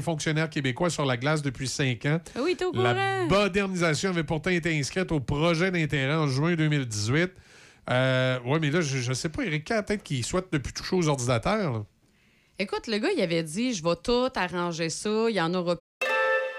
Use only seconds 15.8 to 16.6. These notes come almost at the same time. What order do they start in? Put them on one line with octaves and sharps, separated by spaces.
C5 D5 A4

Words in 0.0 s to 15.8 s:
fonctionnaires québécois sur la glace depuis cinq ans. Ah Oui, au La modernisation avait pourtant été inscrite au projet d'intérêt en juin 2018. Euh, oui, mais là, je, je sais pas, Éric Kerr, peut-être qu'il souhaite ne plus toucher aux ordinateurs. là. Écoute, le gars, il avait dit je vais tout arranger ça, il n'y en aura